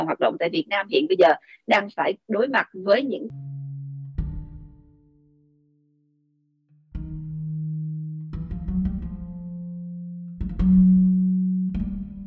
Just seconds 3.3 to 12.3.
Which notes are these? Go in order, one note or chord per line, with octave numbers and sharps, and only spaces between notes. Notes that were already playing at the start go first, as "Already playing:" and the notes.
Already playing: C#3
D3
D#3
E3
F3
F#3
G3
F3
F#3
F3
F#3
G#3
G3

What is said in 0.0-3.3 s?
hoạt động tại Việt Nam hiện bây giờ đang phải đối mặt với những